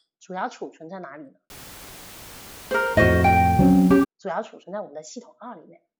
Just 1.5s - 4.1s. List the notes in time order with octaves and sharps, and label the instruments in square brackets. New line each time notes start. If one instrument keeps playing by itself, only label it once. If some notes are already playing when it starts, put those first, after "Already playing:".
[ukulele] A#4 C5
[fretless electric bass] F2 A2 [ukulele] F#4 C5 D#5
[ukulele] G5
[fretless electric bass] F#3 C4 C#4
[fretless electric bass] C#4 [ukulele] G4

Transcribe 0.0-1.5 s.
主要储存在哪里呢？